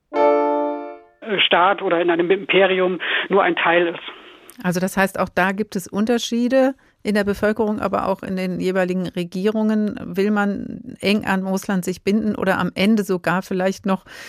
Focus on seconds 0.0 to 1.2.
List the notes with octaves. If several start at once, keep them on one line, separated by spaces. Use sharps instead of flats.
D4 F4 A4 D5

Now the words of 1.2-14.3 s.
Staat oder in einem Imperium nur ein Teil ist. Also das heißt, auch da gibt es Unterschiede in der Bevölkerung, aber auch in den jeweiligen Regierungen. Will man eng an Russland sich binden oder am Ende sogar vielleicht noch